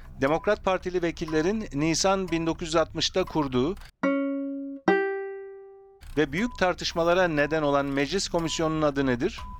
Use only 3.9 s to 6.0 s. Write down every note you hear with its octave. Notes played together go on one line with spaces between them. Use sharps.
C#4
G4